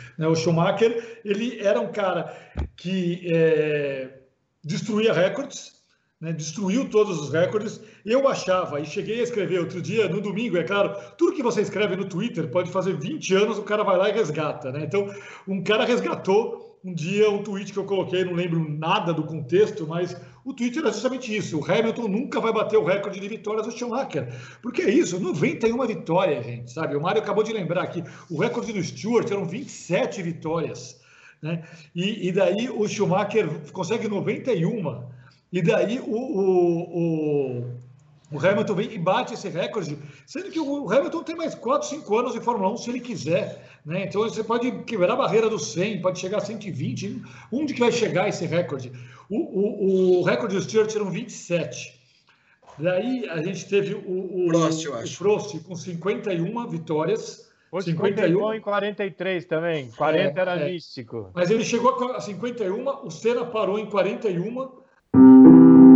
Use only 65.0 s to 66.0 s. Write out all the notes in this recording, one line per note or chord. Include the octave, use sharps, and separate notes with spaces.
C3
E3
C3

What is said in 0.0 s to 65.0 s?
Né? O Schumacher, ele era um cara que é, destruía recordes, né, destruiu todos os recordes. Eu achava, e cheguei a escrever outro dia, no domingo, é claro, tudo que você escreve no Twitter pode fazer 20 anos, o cara vai lá e resgata. Né? Então, um cara resgatou um dia um tweet que eu coloquei, não lembro nada do contexto, mas o tweet era justamente isso: o Hamilton nunca vai bater o recorde de vitórias do Schumacher. Porque é isso, 91 vitórias, gente, sabe? O Mário acabou de lembrar aqui, o recorde do Stewart eram 27 vitórias. Né? E, e daí o Schumacher consegue 91. E daí o, o, o, o, Hamilton vem e bate esse recorde, sendo que o Hamilton tem mais 4, 5 anos de Fórmula 1 se ele quiser. Né? Então você pode quebrar a barreira dos 100, pode chegar a 120. Onde que vai chegar esse recorde? O, o, o recorde do Stewart eram 27. Daí a gente teve o, o, Prost, eu acho. o Prost com 51 vitórias. O 51 em 43 também. 40 é, era é. místico. Mas ele chegou a 51, o Senna parou em 41